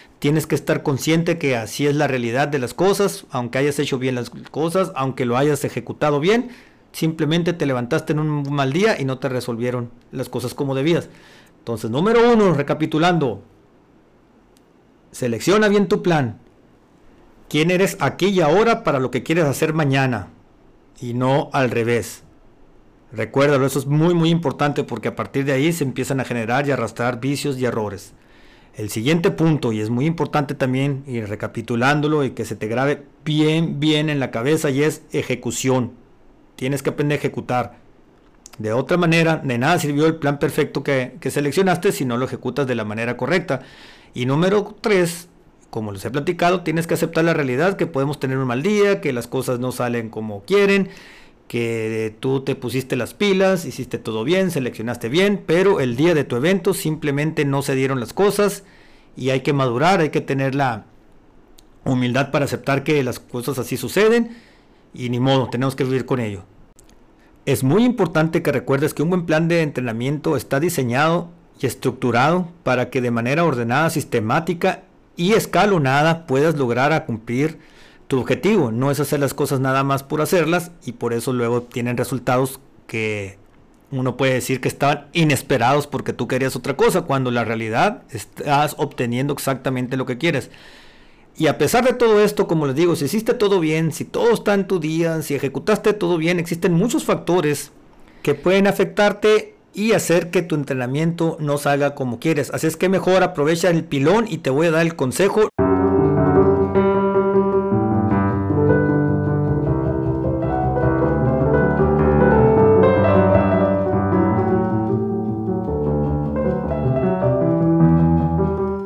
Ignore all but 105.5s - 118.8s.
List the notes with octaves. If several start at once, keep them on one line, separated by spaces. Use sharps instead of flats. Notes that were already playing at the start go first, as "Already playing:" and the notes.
F#2 G4
F#4
G3 G4
D3
F#2
F#4
G3 G4
G3
G3
G3
G3
G3
G3
A2
G2
G2
G2
D3
A4
G2 B4
D3
G2
D3
C2
C2
C2
C2
C2 C5
C2 E5
F#5
C2
C5
B4
C2
D2 B4
C3
C5
D2
A4
B4
F#3
D2 G4
D2
G4
F#3 B4
A4
C3
G2 A4
F#3
C5
G2
E5
D5
F#3
D5
G2 E5
F#3 E5
D5
F#3
F#4
G2
F#3 E4
A2
F#4
F#3
A2
A2 G4
F#3
A2
F#3
D2 A4
D2
D2
D2
C5
F#3 B4
D2
E5
C3
E5
F#3
C3 D5
E3
E3
E2
E2
E2
G3
G3